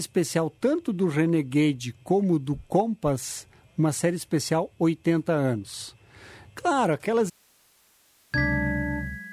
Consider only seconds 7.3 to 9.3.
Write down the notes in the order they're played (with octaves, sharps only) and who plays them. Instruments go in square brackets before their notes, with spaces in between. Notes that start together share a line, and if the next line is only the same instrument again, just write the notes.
[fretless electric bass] C#2 C3 [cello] F#3 G#3 [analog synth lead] D4 [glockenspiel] G#6 B6